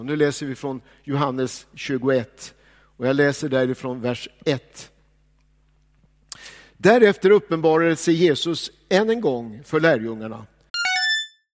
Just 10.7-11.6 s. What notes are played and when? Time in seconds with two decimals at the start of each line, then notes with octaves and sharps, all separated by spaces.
10.74 F6
10.85 F#5
10.96 A6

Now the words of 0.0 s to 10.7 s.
Och nu läser vi från Johannes 21. Och jag läser därifrån vers 1. Därefter uppenbarade sig Jesus än en gång för lärjungarna.